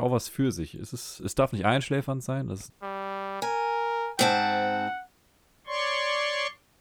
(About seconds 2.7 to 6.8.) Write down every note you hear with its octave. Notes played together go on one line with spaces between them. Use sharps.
G3
A#4 G#5
G#2 C4 F#5 A5
C#5 D5 C6 C#6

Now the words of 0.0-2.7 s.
auch was für sich. Es, ist, es darf nicht einschläfernd sein, das ist